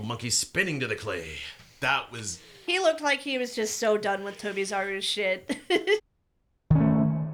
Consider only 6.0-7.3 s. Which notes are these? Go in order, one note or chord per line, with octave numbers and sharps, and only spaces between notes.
D#3 A3 C#4